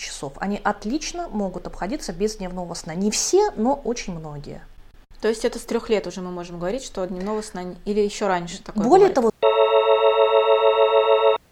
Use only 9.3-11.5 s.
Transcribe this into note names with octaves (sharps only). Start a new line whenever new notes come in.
A4 C#5 E5 A#5